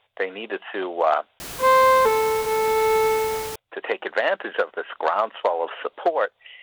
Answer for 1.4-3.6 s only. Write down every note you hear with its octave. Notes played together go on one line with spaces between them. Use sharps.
C5
A4
A4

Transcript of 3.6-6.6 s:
to take advantage of this groundswell of support,